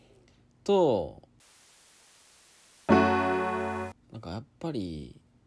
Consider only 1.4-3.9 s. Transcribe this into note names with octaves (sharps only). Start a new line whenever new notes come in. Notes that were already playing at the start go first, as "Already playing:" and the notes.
F#2 A3 F#4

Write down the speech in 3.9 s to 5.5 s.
なんかやっぱり、